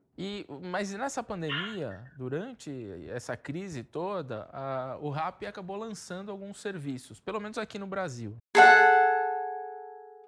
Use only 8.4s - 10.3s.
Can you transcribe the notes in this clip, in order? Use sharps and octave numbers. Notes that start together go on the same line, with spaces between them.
G#4 A4 F#5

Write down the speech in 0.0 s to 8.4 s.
E, mas nessa pandemia, durante essa crise toda, a, o RAP acabou lançando alguns serviços, pelo menos aqui no Brasil.